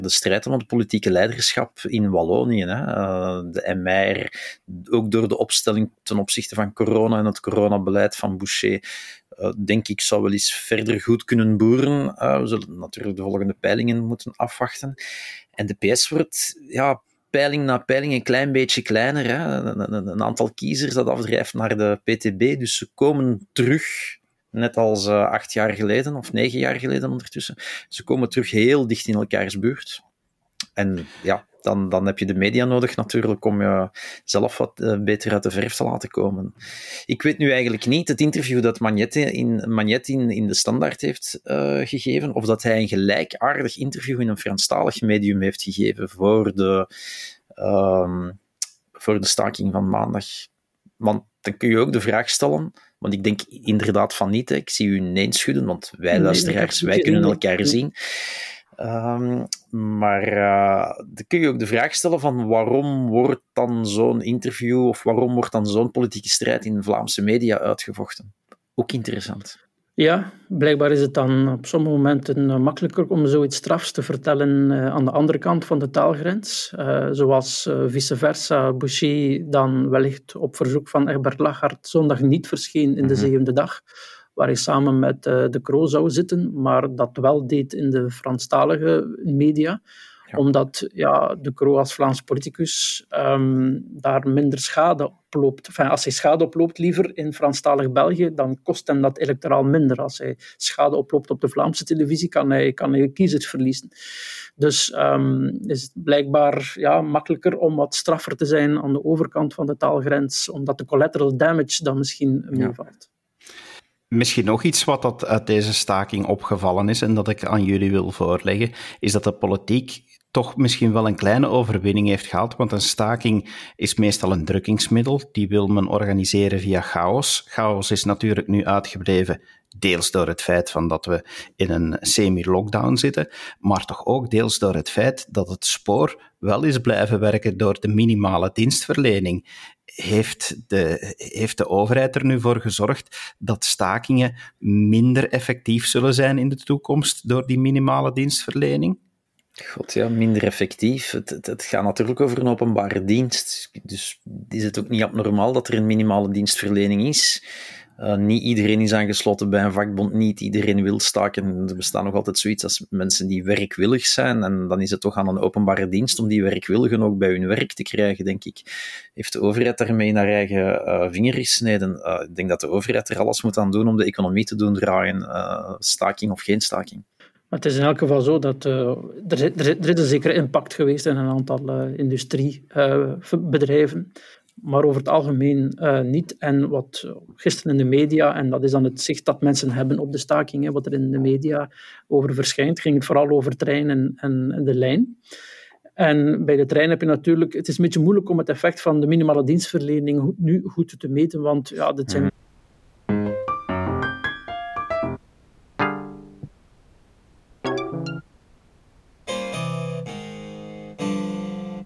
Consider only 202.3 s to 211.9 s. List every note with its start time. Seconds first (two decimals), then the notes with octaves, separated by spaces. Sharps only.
203.09 G#2
203.26 C5
203.48 D6
203.69 F#2
203.86 F1
204.02 G6
204.24 G#6
204.48 F5
204.76 D6
204.90 E5
205.03 F1
205.79 D3 G3 G#4 F5
207.65 C3 E4 F#4 G4 C#5 G#6
207.78 D6
207.92 C#3 E3
208.06 F6
209.27 G3 A#3 C#4 F4 C5
209.52 C3 E3 D5 D#5 D6
210.06 G#2 D#3
210.99 G2 D3 F3 D4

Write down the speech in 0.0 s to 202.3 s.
de strijd om het politieke leiderschap in Wallonië. Hè. Uh, de MR, ook door de opstelling ten opzichte van corona en het coronabeleid van Boucher, uh, denk ik, zou wel eens verder goed kunnen boeren. Uh, we zullen natuurlijk de volgende peilingen moeten afwachten. En de PS wordt, ja, peiling na peiling een klein beetje kleiner. Hè. Een, aantal kiezers dat afdrijft naar de PTB. Dus ze komen terug, net als uh, acht jaar geleden of negen jaar geleden ondertussen. Ze komen terug heel dicht in elkaars buurt. En ja, dan, dan heb je de media nodig natuurlijk om je zelf wat uh, beter uit de verf te laten komen. Ik weet nu eigenlijk niet het interview dat Magnette in, Magnette in, in de Standaard heeft uh, gegeven, of dat hij een gelijkaardig interview in een Franstalig medium heeft gegeven voor de, um, voor de staking van maandag. Want dan kun je ook de vraag stellen, want ik denk inderdaad van niet. Hè. Ik zie u nee schudden, want wij luisteraars, wij kunnen elkaar zien. Um, maar uh, dan kun je ook de vraag stellen van waarom wordt dan zo'n interview of waarom wordt dan zo'n politieke strijd in Vlaamse media uitgevochten? Ook interessant. Ja, blijkbaar is het dan op sommige momenten uh, makkelijker om zoiets strafs te vertellen uh, aan de andere kant van de taalgrens. Uh, zoals vice versa Boucher dan wellicht op verzoek van Egbert Lachart zondag niet verscheen in de mhm. zevende dag waar hij samen met uh, de Croo zou zitten, maar dat wel deed in de Franstalige media, Omdat ja, de Croo als Vlaams politicus um, daar minder schade oploopt. Enfin, als hij schade oploopt liever in Franstalig België, dan kost hem dat electoraal minder. Als hij schade oploopt op de Vlaamse televisie, kan hij, kan hij kiezers verliezen. Dus um, is het blijkbaar ja, makkelijker om wat straffer te zijn aan de overkant van de taalgrens, omdat de collateral damage dan misschien meevalt. Misschien nog iets wat dat uit deze staking opgevallen is en dat ik aan jullie wil voorleggen, is dat de politiek toch misschien wel een kleine overwinning heeft gehad, want een staking is meestal een drukkingsmiddel. Die wil men organiseren via chaos. Chaos is natuurlijk nu uitgebleven, deels door het feit van dat we in een semi-lockdown zitten, maar toch ook deels door het feit dat het spoor wel is blijven werken door de minimale dienstverlening heeft de, heeft de overheid er nu voor gezorgd dat stakingen minder effectief zullen zijn in de toekomst door die minimale dienstverlening? God ja, minder effectief. Het, het, het, gaat natuurlijk over een openbare dienst. Dus is het ook niet abnormaal dat er een minimale dienstverlening is. Uh, niet iedereen is aangesloten bij een vakbond, niet iedereen wil staken. Er bestaat nog altijd zoiets als mensen die werkwillig zijn. En dan is het toch aan een openbare dienst om die werkwilligen ook bij hun werk te krijgen, denk ik. Heeft de overheid daarmee naar eigen uh, vinger gesneden? Uh, ik denk dat de overheid er alles moet aan doen om de economie te doen draaien, staking of geen staking. Maar het is in elk geval zo dat er, er, er, is een zekere impact geweest in een aantal industriebedrijven, maar over het algemeen uh, niet. En wat gisteren in de media, en dat is dan het zicht dat mensen hebben op de stakingen, wat er in de media over verschijnt, ging het vooral over treinen en, en de lijn. En bij de trein heb je natuurlijk, het is een beetje moeilijk om het effect van de minimale dienstverlening nu goed te meten, want ja, dit zijn mhm.